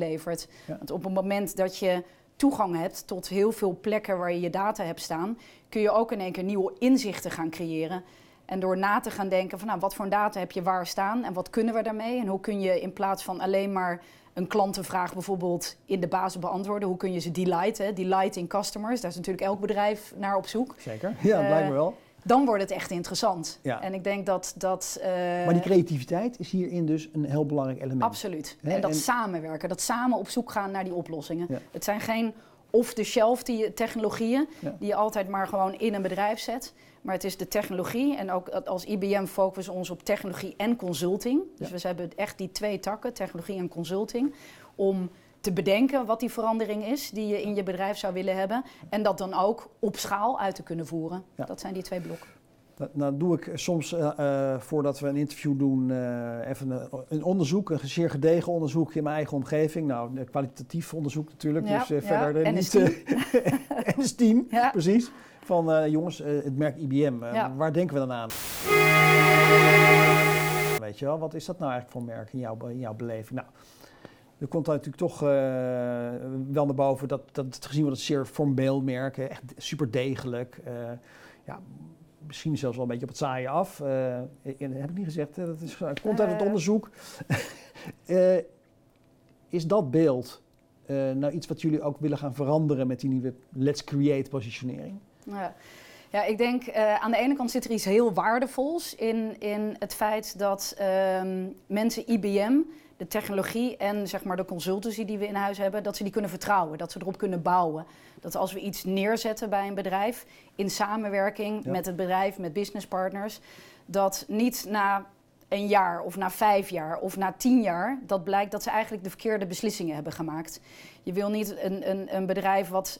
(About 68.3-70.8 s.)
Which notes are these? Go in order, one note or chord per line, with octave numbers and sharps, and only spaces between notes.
D#3 F#4 G#4